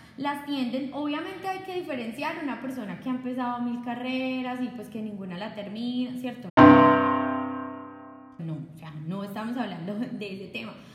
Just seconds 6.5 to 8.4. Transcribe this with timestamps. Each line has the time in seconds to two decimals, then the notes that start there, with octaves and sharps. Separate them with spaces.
6.57 G2 C3